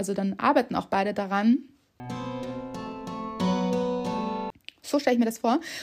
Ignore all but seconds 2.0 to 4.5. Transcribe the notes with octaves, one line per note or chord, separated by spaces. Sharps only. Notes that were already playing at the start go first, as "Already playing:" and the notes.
Already playing: B2
B3 C4 C5
B2
A3
A3
F#3 B3 B4
B3
G3 A3 A4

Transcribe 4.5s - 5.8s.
So stelle ich mir das vor.